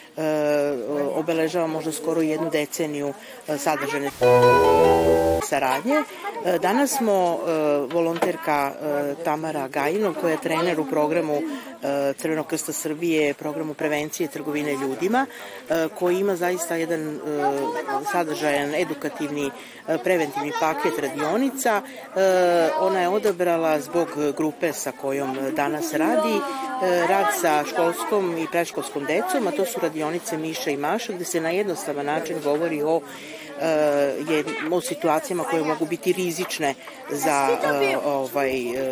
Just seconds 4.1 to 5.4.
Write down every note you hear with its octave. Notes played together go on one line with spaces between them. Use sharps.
B2 B4
B4
E2
A4
E2
G4
E2